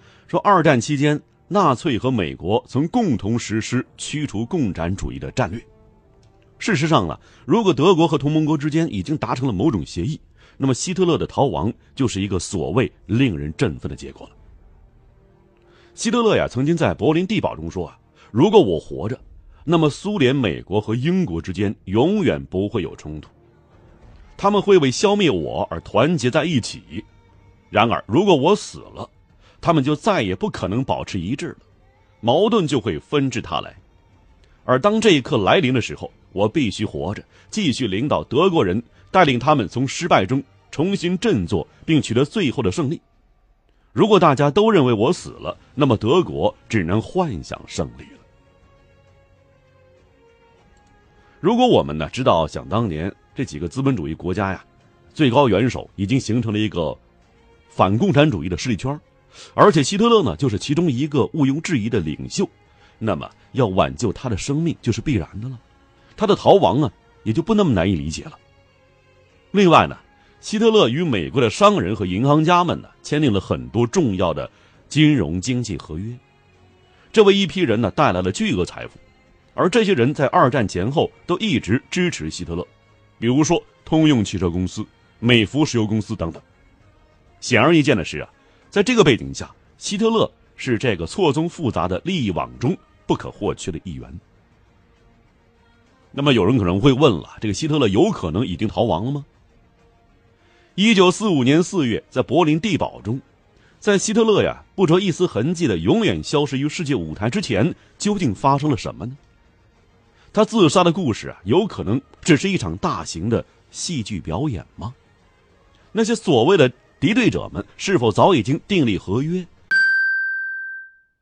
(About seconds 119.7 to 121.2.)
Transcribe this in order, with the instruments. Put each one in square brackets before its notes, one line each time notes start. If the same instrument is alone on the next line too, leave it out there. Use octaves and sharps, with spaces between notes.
[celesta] G6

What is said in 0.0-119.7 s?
说二战期间，纳粹和美国曾共同实施驱除共产主义的战略。事实上呢，如果德国和同盟国之间已经达成了某种协议，那么希特勒的逃亡就是一个所谓令人振奋的结果了。希特勒呀，曾经在柏林地堡中说啊：“如果我活着。”那么，苏联、美国和英国之间永远不会有冲突，他们会为消灭我而团结在一起。然而，如果我死了，他们就再也不可能保持一致了，矛盾就会纷至沓来。而当这一刻来临的时候，我必须活着，继续领导德国人，带领他们从失败中重新振作，并取得最后的胜利。如果大家都认为我死了，那么德国只能幻想胜利了。如果我们呢知道，想当年这几个资本主义国家呀，最高元首已经形成了一个反共产主义的势力圈，而且希特勒呢就是其中一个毋庸置疑的领袖，那么要挽救他的生命就是必然的了，他的逃亡啊也就不那么难以理解了。另外呢，希特勒与美国的商人和银行家们呢签订了很多重要的金融经济合约，这为一批人呢带来了巨额财富。而这些人在二战前后都一直支持希特勒，比如说通用汽车公司、美孚石油公司等等。显而易见的是啊，在这个背景下，希特勒是这个错综复杂的利益网中不可或缺的一员。那么有人可能会问了：这个希特勒有可能已经逃亡了吗？一九四五年四月，在柏林地堡中，在希特勒呀不着一丝痕迹的永远消失于世界舞台之前，究竟发生了什么呢？他自杀的故事啊，有可能只是一场大型的戏剧表演吗？那些所谓的敌对者们是否早已经订立合约，